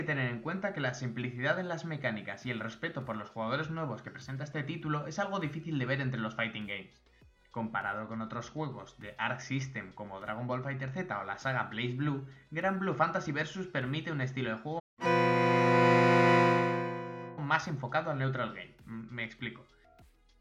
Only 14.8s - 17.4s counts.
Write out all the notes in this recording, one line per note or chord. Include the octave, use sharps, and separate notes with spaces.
B2 F3 B4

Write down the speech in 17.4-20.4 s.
más enfocado al neutral game. Me explico.